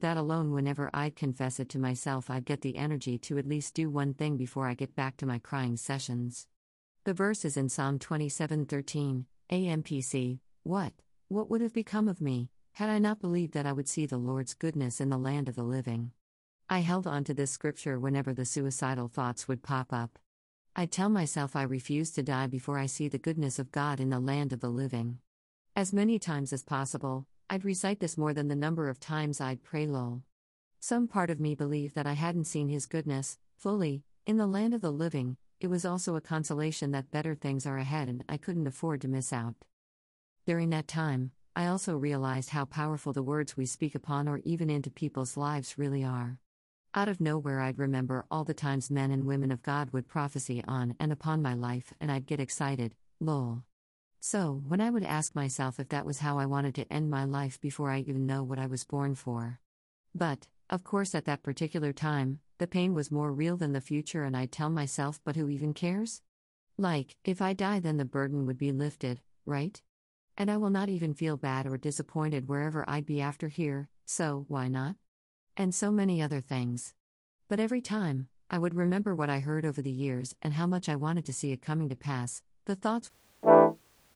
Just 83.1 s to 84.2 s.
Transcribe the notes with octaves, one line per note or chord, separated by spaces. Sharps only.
E3 A3 D4 G4 B4